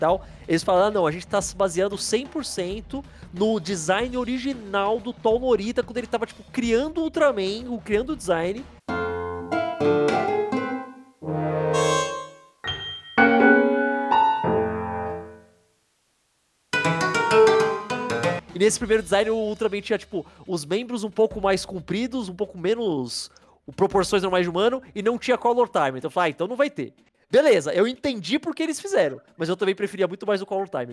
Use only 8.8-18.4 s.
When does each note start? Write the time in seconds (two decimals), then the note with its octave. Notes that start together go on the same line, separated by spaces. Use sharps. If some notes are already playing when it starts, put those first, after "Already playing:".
8.88 F2 F4
9.52 E4 F5
9.80 D3 F3
10.10 F4 G4 E5 F#5
10.28 G#4
10.52 C4 B4
11.24 F2 D#3
11.74 C5 C#5
12.64 A#6 G7
13.18 A#3 C#4 G5 F#6 C#7
13.40 B3 C#4 G#4
14.11 A5 A#5
14.44 F2 A2
16.73 B4
16.85 E3
17.01 F#4
17.14 A#4
17.31 A3
17.47 G4
17.60 G#3
17.90 B3
18.10 A#2
18.23 F3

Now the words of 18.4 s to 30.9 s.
E nesse primeiro design, o Ultraman tinha, tipo, os membros um pouco mais compridos, um pouco menos. proporções normais de humano, e não tinha Color Time. Então eu falei, ah, então não vai ter. Beleza, eu entendi porque eles fizeram, mas eu também preferia muito mais o Color Time.